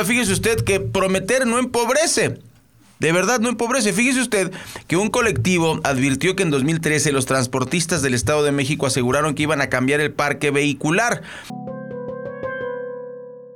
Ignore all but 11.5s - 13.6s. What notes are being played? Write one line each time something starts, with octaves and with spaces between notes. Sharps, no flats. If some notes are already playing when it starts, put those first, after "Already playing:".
Already playing: C#3 F3 G#3 B3
C5
B4
C5
C#5
C5
B4